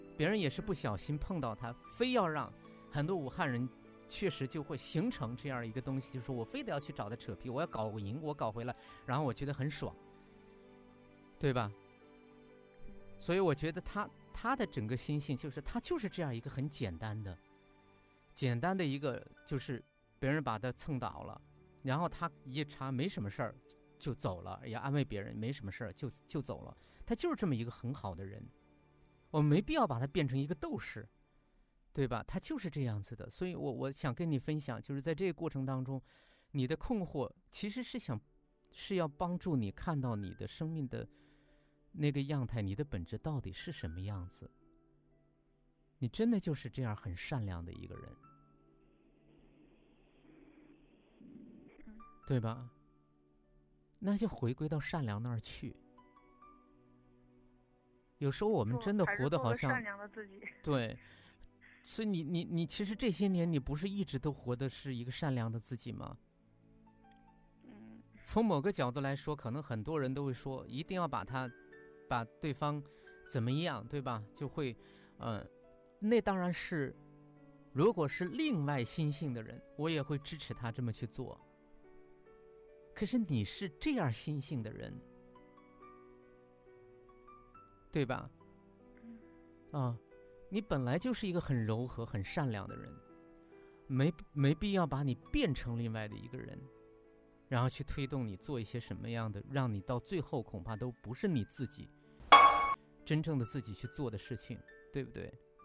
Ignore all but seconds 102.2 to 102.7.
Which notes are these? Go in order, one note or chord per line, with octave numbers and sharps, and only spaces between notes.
C#6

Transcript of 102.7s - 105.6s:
真正的自己去做的事情，对不对？